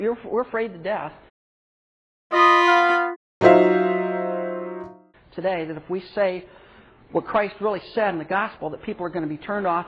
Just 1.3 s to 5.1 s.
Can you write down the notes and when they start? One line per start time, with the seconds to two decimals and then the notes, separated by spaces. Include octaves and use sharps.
2.33 F4 D#5 B5
2.68 B3 F5
3.41 F#3 D#4 F4 C5 E5 F5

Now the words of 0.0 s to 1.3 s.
we're afraid to death